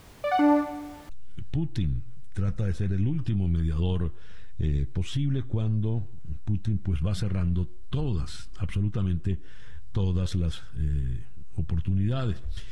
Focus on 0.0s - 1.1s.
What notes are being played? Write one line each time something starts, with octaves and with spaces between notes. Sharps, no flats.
D5
F#5
D4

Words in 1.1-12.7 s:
Putin, trata de ser el último mediador eh, posible cuando Putin pues va cerrando todas, absolutamente todas las oportunidades.